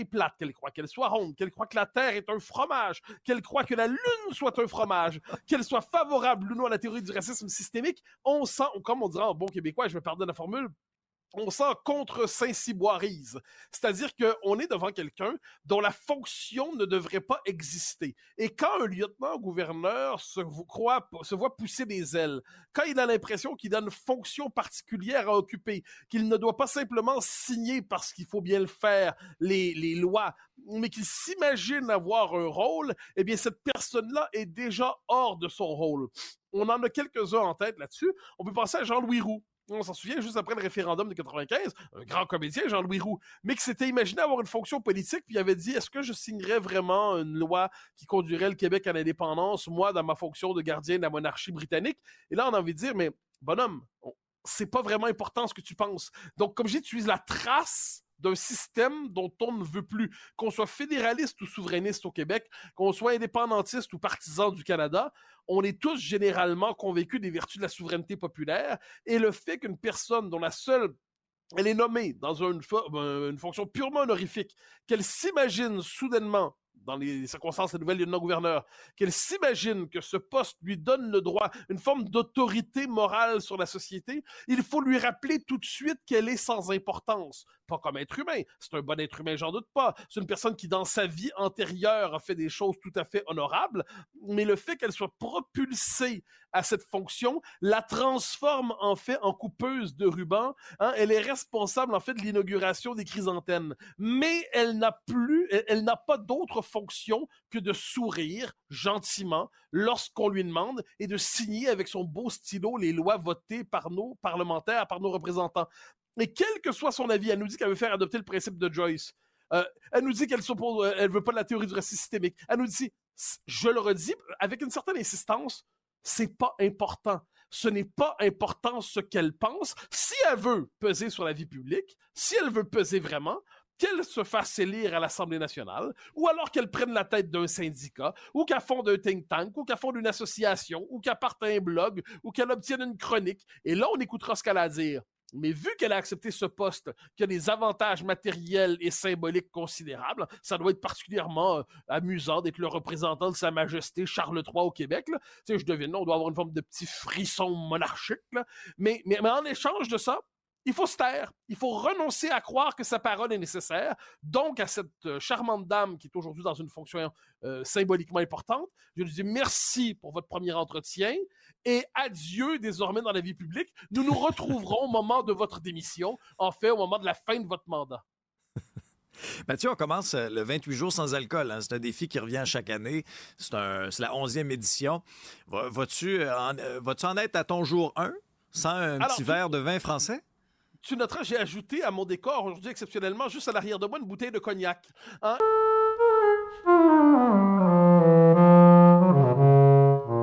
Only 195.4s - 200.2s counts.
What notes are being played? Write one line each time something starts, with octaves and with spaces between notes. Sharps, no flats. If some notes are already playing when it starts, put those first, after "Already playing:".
Already playing: A4
A#4
A4
G#4
F4
E4
D#4
D4
B3
G3
F#3
F3
E3
F3
F#3
C#3
B2
C#3
A#2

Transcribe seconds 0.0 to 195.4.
plate, qu'elle croit qu'elle soit ronde, qu'elle croit que la Terre est un fromage, qu'elle croit que la Lune soit un fromage, qu'elle soit favorable ou non à la théorie du racisme systémique, on sent, comme on dirait en bon québécois, je me pardonne la formule, on sent contre Saint-Cyboirise. C'est-à-dire qu'on est devant quelqu'un dont la fonction ne devrait pas exister. Et quand un lieutenant-gouverneur se, se voit pousser des ailes, quand il a l'impression qu'il a une fonction particulière à occuper, qu'il ne doit pas simplement signer parce qu'il faut bien le faire les, les lois, mais qu'il s'imagine avoir un rôle, eh bien cette personne-là est déjà hors de son rôle. On en a quelques-uns en tête là-dessus. On peut penser à Jean-Louis Roux on s'en souvient juste après le référendum de 95, un grand comédien, Jean-Louis Roux, mais qui s'était imaginé avoir une fonction politique, puis il avait dit, est-ce que je signerais vraiment une loi qui conduirait le Québec à l'indépendance, moi, dans ma fonction de gardien de la monarchie britannique? Et là, on a envie de dire, mais bonhomme, c'est pas vraiment important ce que tu penses. Donc, comme j'utilise la trace d'un système dont on ne veut plus. Qu'on soit fédéraliste ou souverainiste au Québec, qu'on soit indépendantiste ou partisan du Canada, on est tous généralement convaincus des vertus de la souveraineté populaire et le fait qu'une personne dont la seule elle est nommée dans une, une fonction purement honorifique, qu'elle s'imagine soudainement dans les circonstances de nouvelle lieutenant-gouverneur, qu'elle s'imagine que ce poste lui donne le droit, une forme d'autorité morale sur la société, il faut lui rappeler tout de suite qu'elle est sans importance. Pas comme être humain. C'est un bon être humain, j'en doute pas. C'est une personne qui, dans sa vie antérieure, a fait des choses tout à fait honorables, mais le fait qu'elle soit propulsée à cette fonction la transforme en fait en coupeuse de ruban. Hein? Elle est responsable en fait de l'inauguration des chrysanthèmes, mais elle n'a plus, elle, elle n'a pas d'autre fonction que de sourire gentiment lorsqu'on lui demande et de signer avec son beau stylo les lois votées par nos parlementaires, par nos représentants. Et quel que soit son avis, elle nous dit qu'elle veut faire adopter le principe de Joyce. Euh, elle nous dit qu'elle s'oppose, euh, elle veut pas de la théorie du racisme systémique. Elle nous dit, je le redis, avec une certaine insistance, c'est pas important. Ce n'est pas important ce qu'elle pense. Si elle veut peser sur la vie publique, si elle veut peser vraiment, qu'elle se fasse élire à l'Assemblée nationale, ou alors qu'elle prenne la tête d'un syndicat, ou qu'elle fonde un think tank, ou qu'elle fonde une association, ou qu'elle parte un blog, ou qu'elle obtienne une chronique. Et là, on écoutera ce qu'elle a à dire. Mais vu qu'elle a accepté ce poste, qui a des avantages matériels et symboliques considérables, ça doit être particulièrement euh, amusant d'être le représentant de Sa Majesté Charles III au Québec. Tu sais, je devine, on doit avoir une forme de petit frisson monarchique. mais, mais en échange de ça, il faut se taire. Il faut renoncer à croire que sa parole est nécessaire. Donc, à cette euh, charmante dame qui est aujourd'hui dans une fonction euh, symboliquement importante, je lui dis merci pour votre premier entretien et adieu désormais dans la vie publique. Nous nous retrouverons au moment de votre démission, en fait, au moment de la fin de votre mandat. Mathieu, on commence euh, le 28 jours sans alcool. Hein. C'est un défi qui revient chaque année. C'est la onzième édition. Vas-tu en, en être à ton jour 1 sans un petit verre de vin français? Tu noteras, j'ai ajouté à mon décor aujourd'hui exceptionnellement juste à l'arrière de moi une bouteille de cognac. Hein?